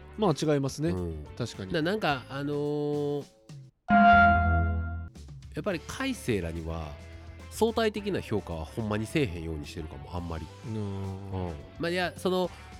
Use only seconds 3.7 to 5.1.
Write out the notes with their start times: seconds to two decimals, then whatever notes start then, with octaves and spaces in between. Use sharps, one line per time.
3.90 G#3 F5
4.13 E2
4.35 E2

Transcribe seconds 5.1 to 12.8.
やっぱり改正らには相対的な評価はほんまにせえへんようにしてるかもあんまり。うん。まあいやその